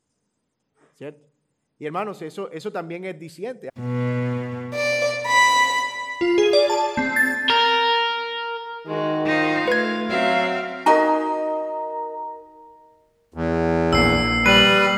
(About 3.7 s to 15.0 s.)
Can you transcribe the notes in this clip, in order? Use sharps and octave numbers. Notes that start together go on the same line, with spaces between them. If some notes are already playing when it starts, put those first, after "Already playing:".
B2
D5
B5
F4
G#4
D5
A5
C4
A6
A#4
D#3 G#3 F#4
D#4 F4 C5 F5
A3 B4 G#6
F#3 C4 E5 F5
D#4 F#4 A#4 D#5 G#5 A#5
E2
A#1 A#2 E6 C7
G3 B4 F#7